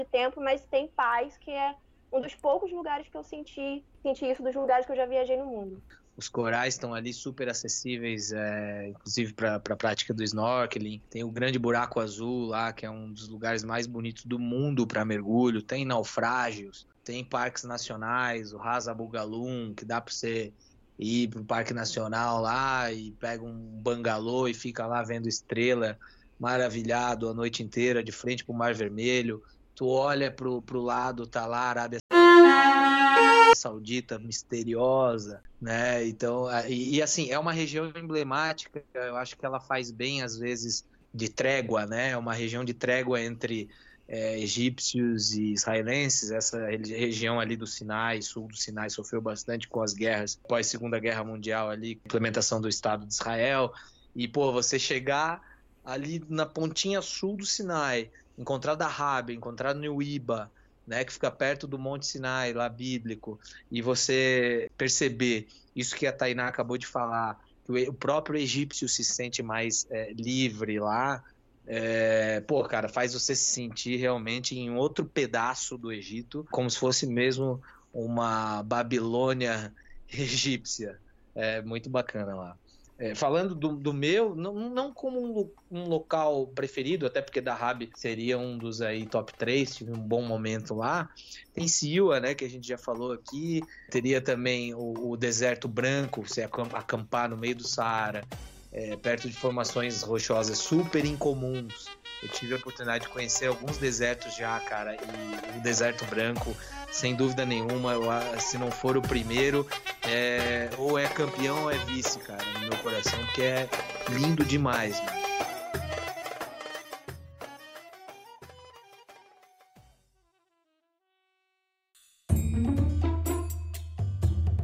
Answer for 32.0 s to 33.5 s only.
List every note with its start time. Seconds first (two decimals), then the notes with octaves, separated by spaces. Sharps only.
32.12 F4
32.47 C#4
32.82 C#4
33.16 A#4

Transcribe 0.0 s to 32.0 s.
de tempo, mas tem paz, que é um dos poucos lugares que eu senti, senti isso dos lugares que eu já viajei no mundo. Os corais estão ali super acessíveis, é, inclusive para a prática do snorkeling. Tem o Grande Buraco Azul lá, que é um dos lugares mais bonitos do mundo para mergulho. Tem naufrágios, tem parques nacionais, o Rasa Bugalum, que dá para você ir para o Parque Nacional lá e pega um bangalô e fica lá vendo estrela, maravilhado a noite inteira, de frente para o Mar Vermelho tu olha pro, pro lado, tá lá a Arábia